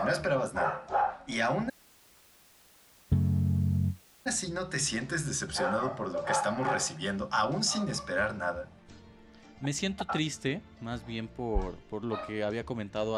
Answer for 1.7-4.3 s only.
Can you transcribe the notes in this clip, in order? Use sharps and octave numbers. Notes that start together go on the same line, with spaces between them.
F#2 C#3 A3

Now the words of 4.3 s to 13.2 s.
así no te sientes decepcionado por lo que estamos recibiendo, aún sin esperar nada. Me siento triste, más bien por, por lo que había comentado